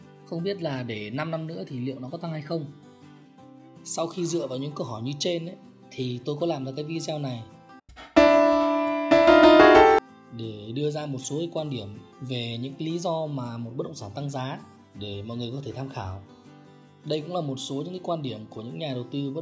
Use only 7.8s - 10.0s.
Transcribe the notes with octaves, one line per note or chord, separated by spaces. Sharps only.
D4 E4
D4 E4
D#4 F4
D#4 F4
F#4 G#4
G4 A4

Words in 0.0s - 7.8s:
Không biết là để 5 năm nữa thì liệu nó có tăng hay không? Sau khi dựa vào những câu hỏi như trên ấy, Thì tôi có làm được cái video này